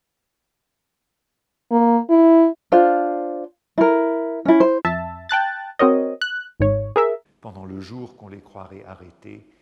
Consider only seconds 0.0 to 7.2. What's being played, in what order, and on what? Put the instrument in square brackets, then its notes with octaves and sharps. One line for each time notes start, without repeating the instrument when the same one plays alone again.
[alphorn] A#3
E4
[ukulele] D4 F4 C5 F5
E4 A#4
C#4 E4
C5
[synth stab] F2 E5 A5
G5 A5 F#6 A6
C4 F#4 A#4 C#5 D#5
F#6
G#1 G#2 C#5
G#4 A#4 E5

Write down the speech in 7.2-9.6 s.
pendant le jour qu'on les croirait arrêtés,